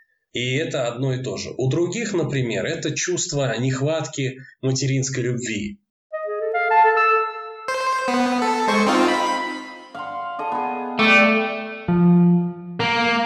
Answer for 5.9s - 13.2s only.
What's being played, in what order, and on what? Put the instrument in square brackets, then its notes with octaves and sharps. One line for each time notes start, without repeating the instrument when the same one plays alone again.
[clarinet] D#5
G#4
A4
F5
A5
A4
E6
[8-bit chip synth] C5
B3
A4
G#3 C5 C#6
C4 D#4 F4
B5
[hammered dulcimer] F5 F#5 C6
G#4 A4 D#5
B3 G#4
[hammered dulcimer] G3 D5 [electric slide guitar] A3
[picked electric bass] F3
[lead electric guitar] A#3